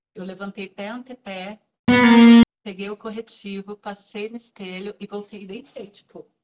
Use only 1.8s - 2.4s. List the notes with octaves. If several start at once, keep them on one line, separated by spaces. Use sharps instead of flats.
B3
A#3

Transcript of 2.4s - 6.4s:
peguei o corretivo, passei no espelho e voltei e deitei. Tipo,